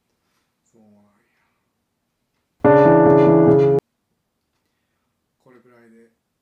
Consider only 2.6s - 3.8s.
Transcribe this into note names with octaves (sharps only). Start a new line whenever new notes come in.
C#3 D4
E3
C#3
E3
C#3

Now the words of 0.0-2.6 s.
そうなんや。